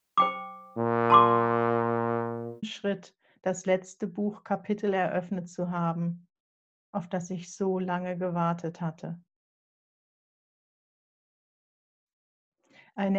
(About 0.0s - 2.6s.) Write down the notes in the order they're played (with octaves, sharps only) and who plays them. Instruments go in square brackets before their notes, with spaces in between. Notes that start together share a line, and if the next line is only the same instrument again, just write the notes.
[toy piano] C5 G5 D6
[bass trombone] A#2
[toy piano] A5 C6 D6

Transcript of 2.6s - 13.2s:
Schritt das letzte Buchkapitel eröffnet zu haben, auf das ich so lange gewartet hatte. Eine